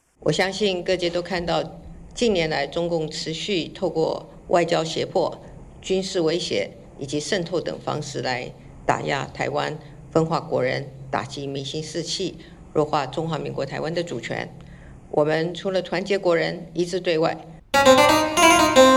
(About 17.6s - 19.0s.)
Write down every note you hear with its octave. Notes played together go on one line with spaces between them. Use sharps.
C#4
C4
D4
D#4
F4
E4
F4
D#4
C4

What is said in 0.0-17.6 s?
：“我相信各界都看到，近年来中共持续透过外交胁迫、军事威胁以及渗透等方式来打压台湾，分化国人，打击民心士气。”弱化中华民国台湾的主权，我们除了团结国人、一致对外，